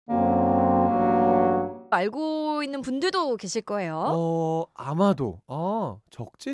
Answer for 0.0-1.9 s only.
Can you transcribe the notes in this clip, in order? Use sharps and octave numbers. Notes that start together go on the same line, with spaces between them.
F#2 D3 F#3 A#3 C4
A1 G2 F#3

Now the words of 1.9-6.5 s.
알고 있는 분들도 계실 거예요. 어, 아마도 아, 적재